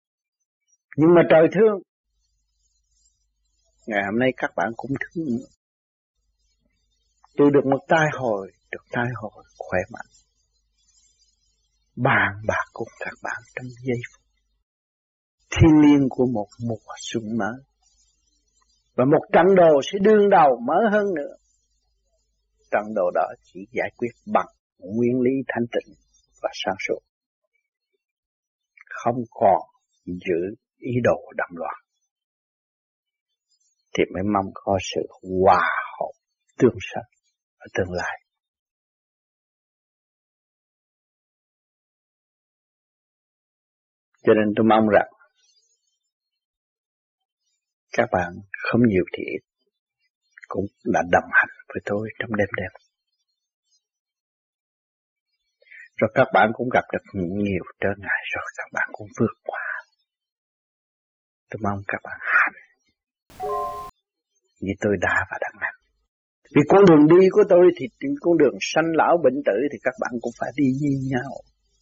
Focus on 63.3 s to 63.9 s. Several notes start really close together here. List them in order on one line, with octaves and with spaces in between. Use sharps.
F#5 G#4 D5 C6 F5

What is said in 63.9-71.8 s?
như tôi đã và đang làm. Vì con đường đi của tôi thì con đường sanh lão bệnh tử thì các bạn cũng phải đi như nhau.